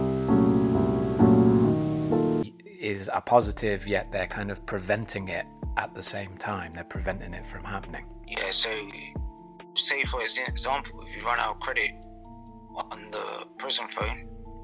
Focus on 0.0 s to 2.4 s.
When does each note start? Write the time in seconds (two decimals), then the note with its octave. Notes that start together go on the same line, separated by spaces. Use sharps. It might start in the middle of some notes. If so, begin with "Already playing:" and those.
Already playing: C2
0.28 A#2 F#3 A3 C#4
0.74 C2
1.19 A#2 F#3 A3 C#4
1.65 D#3
2.10 A#3 F4 A4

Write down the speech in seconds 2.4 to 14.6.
is a positive, yet they're kind of preventing it at the same time. They're preventing it from happening. yeah. So, say for example, if you run out of credit on the prison phone,